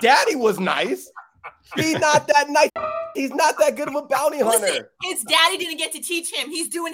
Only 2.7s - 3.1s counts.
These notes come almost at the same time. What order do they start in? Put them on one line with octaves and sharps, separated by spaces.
E5 D6 D#5 D#6